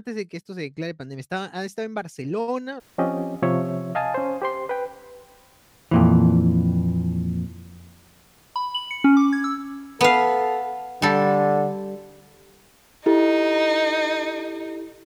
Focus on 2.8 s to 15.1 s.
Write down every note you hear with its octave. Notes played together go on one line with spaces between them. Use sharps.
F3 C4 C#4 F4 G4 D#5
C3 F3 C#5 E5
D#5 F5 G#5 A5 D#6
C#4 C5
G4 C5 C6
B4 G5
F2 A#2 E3
B5
F#7
C#7
C#4
D6
G#6
E6
B3 A4 F5
D3 G3 A4
D#4 E4 G4 A4